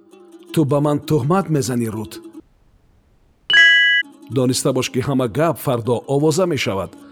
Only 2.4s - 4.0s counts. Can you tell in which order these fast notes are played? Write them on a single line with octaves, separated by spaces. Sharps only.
F#7 G#6 B6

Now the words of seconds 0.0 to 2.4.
Ту ба ман тӯҳмат мезанӣ руд